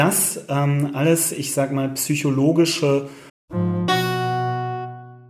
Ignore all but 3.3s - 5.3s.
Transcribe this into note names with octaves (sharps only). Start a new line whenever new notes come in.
G#2 F3
B2 F#4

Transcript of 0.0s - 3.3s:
das ähm, alles, ich sag mal, psychologische